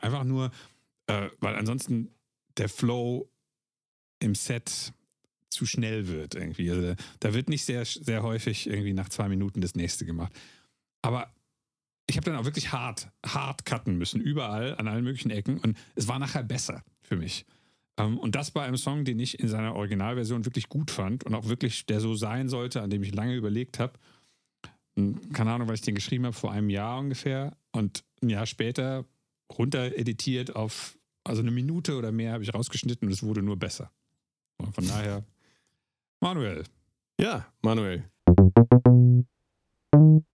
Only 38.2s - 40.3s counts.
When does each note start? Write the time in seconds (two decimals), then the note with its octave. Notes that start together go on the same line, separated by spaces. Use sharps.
38.28 F2
38.38 G2
38.43 F#2
38.57 A#2
38.72 B2
38.86 B2
39.93 D3
40.00 D#3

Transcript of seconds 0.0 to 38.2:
Einfach nur, äh, weil ansonsten der Flow im Set zu schnell wird irgendwie. Also, da wird nicht sehr, sehr häufig irgendwie nach zwei Minuten das nächste gemacht. Aber ich habe dann auch wirklich hart, hart cutten müssen, überall, an allen möglichen Ecken. Und es war nachher besser für mich. Ähm, und das bei einem Song, den ich in seiner Originalversion wirklich gut fand und auch wirklich der so sein sollte, an dem ich lange überlegt habe. Hm, Keine Ahnung, weil ich den geschrieben habe vor einem Jahr ungefähr. Und ein Jahr später runter editiert auf, also eine Minute oder mehr habe ich rausgeschnitten und es wurde nur besser. Und von daher, Manuel, Ja, Manuel.